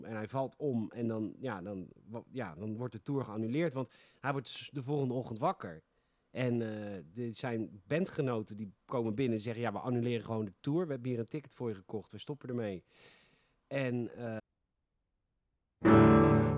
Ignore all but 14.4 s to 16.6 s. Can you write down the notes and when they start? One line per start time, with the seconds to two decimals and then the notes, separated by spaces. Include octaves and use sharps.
15.85 E2 A2 D3 E3 F#3 G3 E4 E6